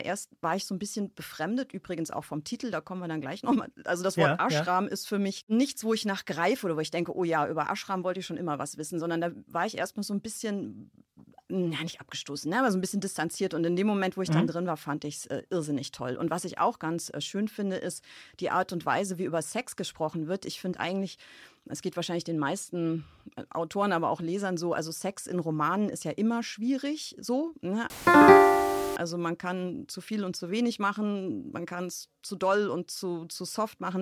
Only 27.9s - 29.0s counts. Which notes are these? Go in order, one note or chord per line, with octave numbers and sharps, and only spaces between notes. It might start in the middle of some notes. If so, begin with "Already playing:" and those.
F4
D4
G#4
G4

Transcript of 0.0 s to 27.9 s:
Erst war ich so ein bisschen befremdet, übrigens auch vom Titel, da kommen wir dann gleich nochmal. Also das Wort ja, Ashram ja. ist für mich nichts, wo ich nachgreife oder wo ich denke, oh ja, über Ashram wollte ich schon immer was wissen, sondern da war ich erstmal so ein bisschen, na, nicht abgestoßen, ne, aber so ein bisschen distanziert. Und in dem Moment, wo ich dann mhm. drin war, fand ich es äh, irrsinnig toll. Und was ich auch ganz äh, schön finde, ist die Art und Weise, wie über Sex gesprochen wird. Ich finde eigentlich, es geht wahrscheinlich den meisten Autoren, aber auch Lesern so. Also Sex in Romanen ist ja immer schwierig so. Ne?